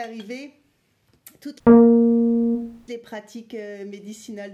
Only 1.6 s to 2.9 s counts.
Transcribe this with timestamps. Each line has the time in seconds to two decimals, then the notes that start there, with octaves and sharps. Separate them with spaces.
1.67 A#3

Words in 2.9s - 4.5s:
les pratiques euh, médicinales